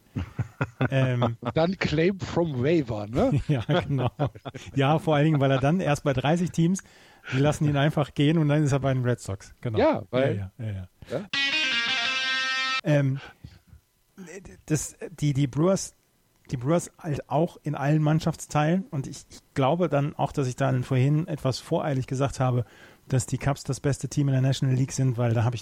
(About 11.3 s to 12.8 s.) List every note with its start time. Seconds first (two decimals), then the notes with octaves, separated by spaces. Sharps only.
11.35 C#4
11.53 D#4
11.64 C4
11.71 A#3
11.89 C4
11.97 A#3
12.05 C4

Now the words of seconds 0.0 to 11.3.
ähm, dann Claim from Waiver, ne? ja, genau. Ja, vor allen Dingen, weil er dann erst bei 30 Teams, die lassen ihn einfach gehen und dann ist er bei den Red Sox. Genau. Ja, weil. Ja, ja, ja, ja.